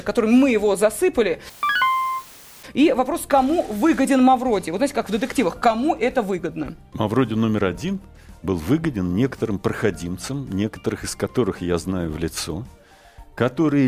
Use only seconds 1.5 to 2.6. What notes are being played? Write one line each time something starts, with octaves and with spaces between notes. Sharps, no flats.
D6
G#6
F#6
C6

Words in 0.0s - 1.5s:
которыми мы его засыпали.